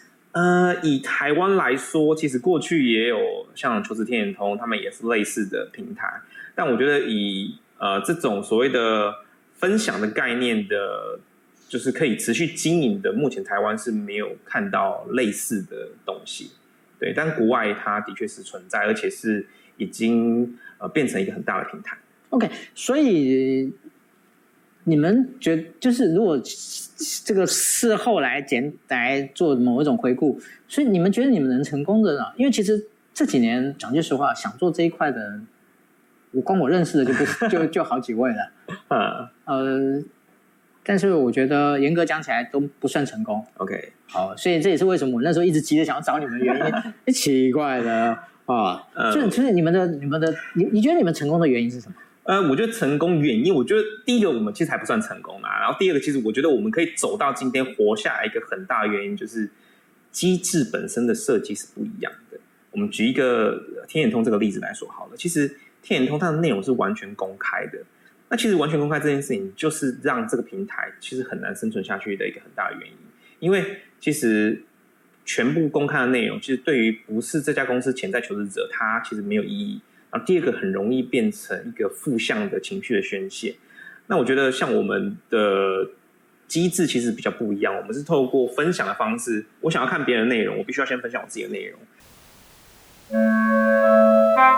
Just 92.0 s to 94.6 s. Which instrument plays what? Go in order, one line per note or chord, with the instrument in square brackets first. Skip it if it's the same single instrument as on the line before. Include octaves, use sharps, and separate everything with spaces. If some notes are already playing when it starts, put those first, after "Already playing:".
[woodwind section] A3 C#5
[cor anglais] E5
[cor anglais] C4 [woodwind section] G5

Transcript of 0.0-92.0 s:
呃，以台湾来说，其实过去也有像求职天眼通，他们也是类似的平台，但我觉得以呃这种所谓的分享的概念的。就是可以持续经营的，目前台湾是没有看到类似的东西，对，但国外它的确是存在，而且是已经呃变成一个很大的平台。OK，所以 你们觉得就是如果这个事后来简来做某一种回顾，所以你们觉得你们能成功的呢？因为其实这几年讲句实话，想做这一块的，我光我认识的就不 就就好几位了，嗯呃。但是我觉得严格讲起来都不算成功。OK，好，所以这也是为什么我那时候一直急着想要找你们的原 因。奇怪的啊，就就是你们的、你们的，你你觉得你们成功的原因是什么？呃，我觉得成功原因，我觉得第一个我们其实还不算成功啊。然后第二个，其实我觉得我们可以走到今天活下来一个很大的原因，就是机制本身的设计是不一样的。我们举一个天眼通这个例子来说好了，其实天眼通它的内容是完全公开的。那其实完全公开这件事情，就是让这个平台其实很难生存下去的一个很大的原因。因为其实全部公开的内容，其实对于不是这家公司潜在求职者，它其实没有意义。然后第二个，很容易变成一个负向的情绪的宣泄。那我觉得像我们的机制其实比较不一样，我们是透过分享的方式，我想要看别人的内容，我必须要先分享我自己的内容。